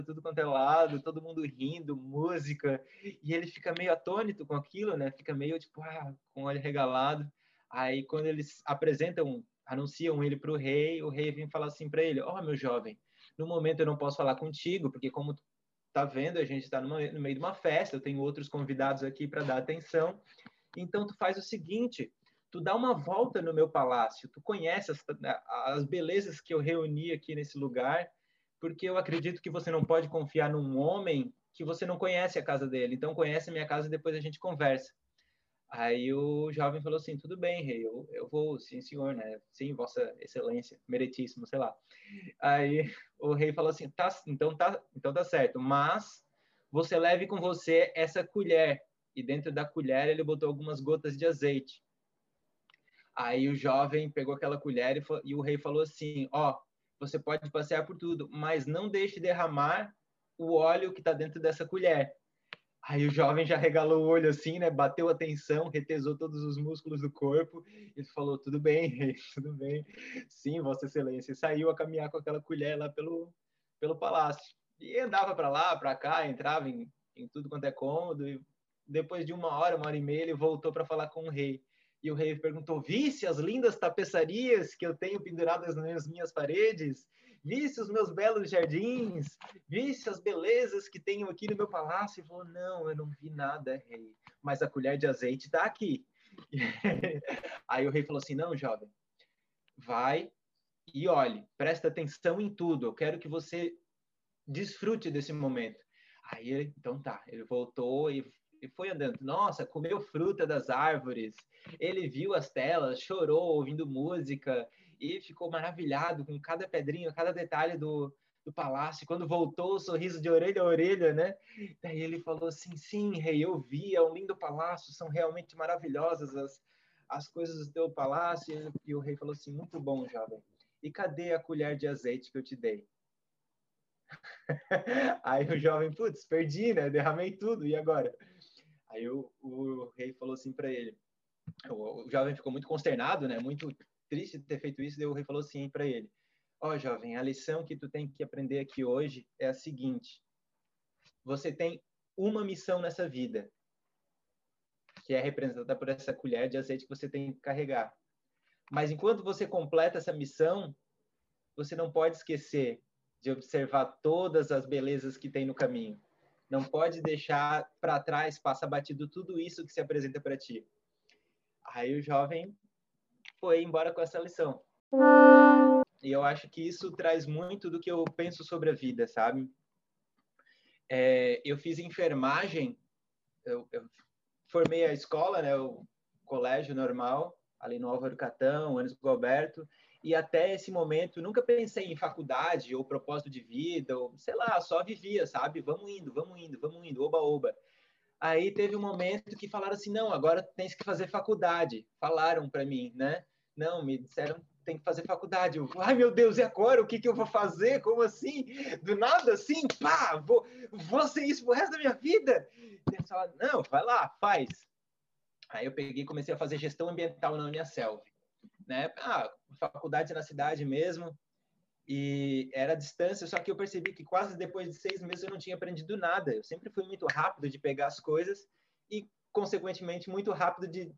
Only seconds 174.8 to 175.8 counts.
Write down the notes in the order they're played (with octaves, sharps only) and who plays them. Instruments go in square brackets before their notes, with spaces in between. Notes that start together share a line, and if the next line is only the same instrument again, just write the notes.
[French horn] C4 [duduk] D4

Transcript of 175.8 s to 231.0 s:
E eu acho que isso traz muito do que eu penso sobre a vida, sabe? É, eu fiz enfermagem, eu, eu, formei a escola, né, o colégio normal, ali no Álvaro Catão, Anos Gilberto, e até esse momento nunca pensei em faculdade ou propósito de vida, ou sei lá, só vivia, sabe? Vamos indo, vamos indo, vamos indo, oba, oba. Aí teve um momento que falaram assim: não, agora tens que fazer faculdade. Falaram para mim, né? Não, me disseram tem que fazer faculdade. Eu, Ai, meu Deus, e agora? O que, que eu vou fazer? Como assim? Do nada assim? Pá, vou, vou ser isso pro resto da minha vida? E eles falaram, não, vai lá, faz. Aí eu peguei e comecei a fazer gestão ambiental na Unicelv. Né? Ah, faculdade na cidade mesmo. E era distância, só que eu percebi que quase depois de seis meses eu não tinha aprendido nada. Eu sempre fui muito rápido de pegar as coisas e, consequentemente, muito rápido de